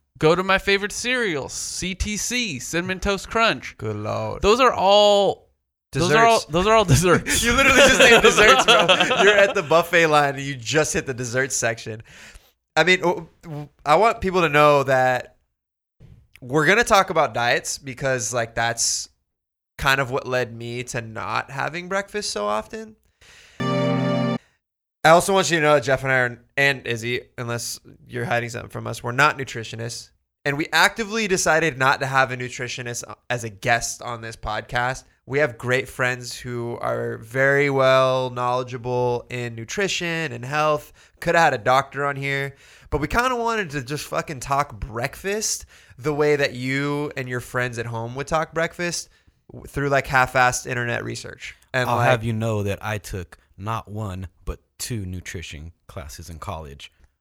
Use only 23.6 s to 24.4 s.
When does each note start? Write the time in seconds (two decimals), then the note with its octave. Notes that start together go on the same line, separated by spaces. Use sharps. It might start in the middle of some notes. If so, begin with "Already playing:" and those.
Already playing: C3 F3 A#3 D5
23.97 D5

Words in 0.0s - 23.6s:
go to my favorite cereals, CTC, cinnamon toast crunch. good lord. Those are all those are all Desserts. those are all desserts. you literally just named desserts, bro. You're at the buffet line and you just hit the dessert section. I mean, oh, I want people to know that we're gonna talk about diets because, like, that's kind of what led me to not having breakfast so often.